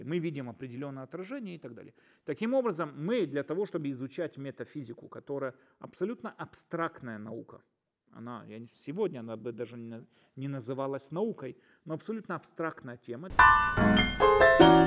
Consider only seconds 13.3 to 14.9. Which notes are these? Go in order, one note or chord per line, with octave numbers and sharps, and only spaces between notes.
A5 B5 C6 D6 F#6 A6
B1 G#2
C7 G7
G#4 A4 C5 C6
C5 E5 A6
E3 C#4 F#4 D5 A#5 G7